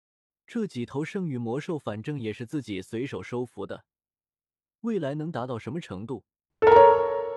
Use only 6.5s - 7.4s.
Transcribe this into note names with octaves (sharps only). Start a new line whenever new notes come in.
A4 A#4 C#5 A#5